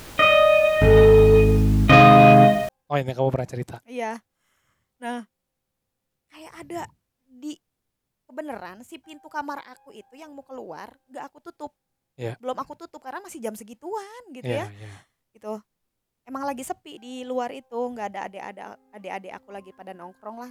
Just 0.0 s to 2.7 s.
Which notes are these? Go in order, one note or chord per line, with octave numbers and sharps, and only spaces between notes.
D5 D#5
G#1 A4
C3 D#3 G#3 D#5 F5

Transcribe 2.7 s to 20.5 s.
Oh ini kamu pernah cerita. Iya. Nah, kayak ada di kebenaran si pintu kamar aku itu yang mau keluar gak aku tutup. Iya. Belum aku tutup karena masih jam segituan gitu Iya, ya. iya. gitu emang lagi sepi di luar itu nggak ada adik-adik adik-adik aku lagi pada nongkrong lah